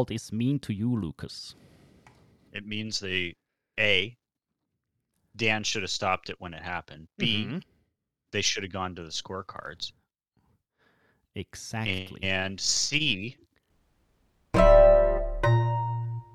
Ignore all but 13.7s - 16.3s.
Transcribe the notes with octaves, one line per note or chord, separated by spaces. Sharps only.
D1 F3 G3 E5
A#2 A#5